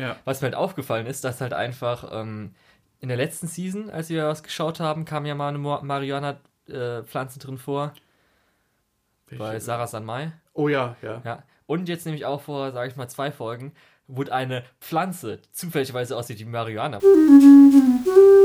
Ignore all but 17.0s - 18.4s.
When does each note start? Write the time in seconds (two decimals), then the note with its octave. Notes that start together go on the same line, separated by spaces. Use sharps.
17.02 G4
17.15 D#4
17.28 C#4
17.40 C#4
17.71 C#4
17.78 C4
17.87 B3
18.05 F#4
18.16 G4